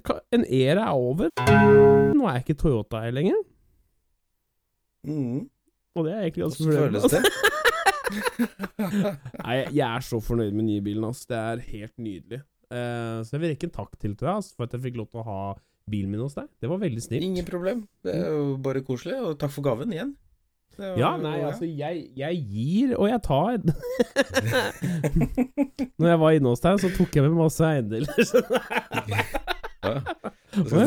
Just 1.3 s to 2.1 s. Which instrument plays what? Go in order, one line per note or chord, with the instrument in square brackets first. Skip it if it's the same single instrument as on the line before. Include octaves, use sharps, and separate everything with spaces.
[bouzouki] B2
[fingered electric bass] G#1 G#2 G#3 [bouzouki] C#3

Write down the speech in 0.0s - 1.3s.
en æra er over.